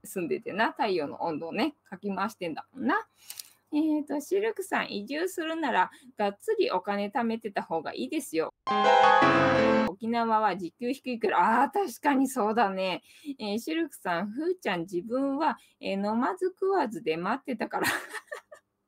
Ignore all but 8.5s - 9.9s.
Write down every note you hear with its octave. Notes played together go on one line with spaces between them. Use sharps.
G#3 G5 C6
B4 C5 E5 G5 G#5 A#5
G#5 A5 C#6 D#6 F#6 G#6
G1 C#3 C4 E4 B6
A3 C4